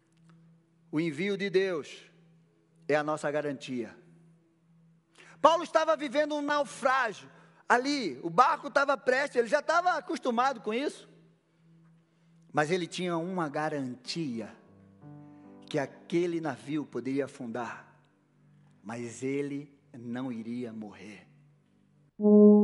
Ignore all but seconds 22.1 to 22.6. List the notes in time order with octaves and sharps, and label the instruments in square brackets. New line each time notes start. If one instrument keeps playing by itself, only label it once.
[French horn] G#3